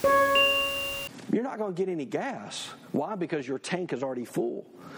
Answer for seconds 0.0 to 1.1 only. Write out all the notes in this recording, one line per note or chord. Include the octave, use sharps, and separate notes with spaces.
C#5
F7